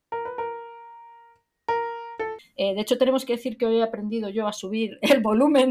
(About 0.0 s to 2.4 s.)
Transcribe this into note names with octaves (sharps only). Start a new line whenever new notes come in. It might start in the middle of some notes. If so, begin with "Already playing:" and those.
A#4
B4
A#4
A#4
A4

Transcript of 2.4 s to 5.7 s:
Eh, de hecho, tenemos que decir que hoy he aprendido yo a subir el volumen